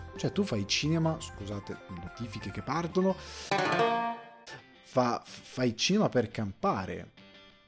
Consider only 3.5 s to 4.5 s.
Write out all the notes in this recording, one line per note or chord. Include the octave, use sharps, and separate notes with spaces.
G3
F#3
A2
F3
A#3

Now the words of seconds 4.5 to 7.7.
fa, fai cinema per campare,